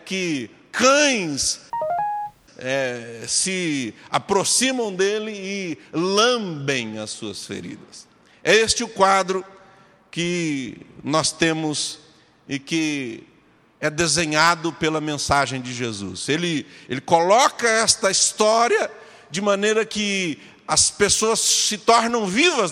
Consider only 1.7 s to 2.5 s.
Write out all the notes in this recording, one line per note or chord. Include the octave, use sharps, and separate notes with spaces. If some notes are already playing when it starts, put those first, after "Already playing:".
A#5
D#5
F5
G#5